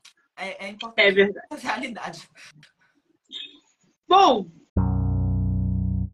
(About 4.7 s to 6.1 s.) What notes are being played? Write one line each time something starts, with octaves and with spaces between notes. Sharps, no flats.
B1 F#2